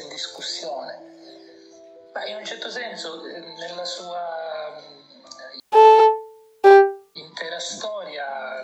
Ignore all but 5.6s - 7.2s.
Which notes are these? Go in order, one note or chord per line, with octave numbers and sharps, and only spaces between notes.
A4
G4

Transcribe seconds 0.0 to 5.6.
in discussione. Ma in un certo senso eh, nella sua mm,